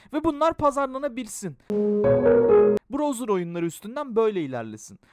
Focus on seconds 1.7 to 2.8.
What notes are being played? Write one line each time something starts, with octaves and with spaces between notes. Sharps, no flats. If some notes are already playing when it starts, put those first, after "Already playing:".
Already playing: G#3
B2 C#5
A#4
G#3 G#4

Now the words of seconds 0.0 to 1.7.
Ve bunlar pazarlanabilsin.